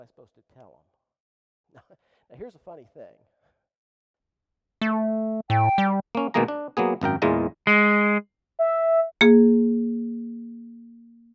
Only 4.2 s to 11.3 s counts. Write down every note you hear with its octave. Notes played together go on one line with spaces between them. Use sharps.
A3
A2 G5
G3
A#3 C#4
B2 D#3 G#3 A#3 G#4 A#5
D4
F#3 A#3 B3 G#4
G#1 F#2 A#4 G5
E2 A#2 E3 G#3 F4 A#5
G#3
E5
A#3 G#4